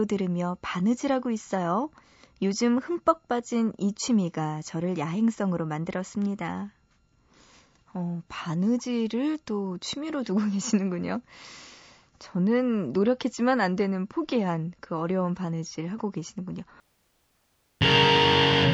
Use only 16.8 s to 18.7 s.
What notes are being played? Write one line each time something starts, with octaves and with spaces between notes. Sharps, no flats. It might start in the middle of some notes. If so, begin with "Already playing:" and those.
C#3 A#4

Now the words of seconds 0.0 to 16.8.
들으며 바느질하고 있어요. 요즘 흠뻑 빠진 이 취미가 저를 야행성으로 만들었습니다. 어, 바느질을 또 취미로 두고 계시는군요. 저는 노력했지만 안 되는 포기한 그 어려운 바느질 하고 계시는군요.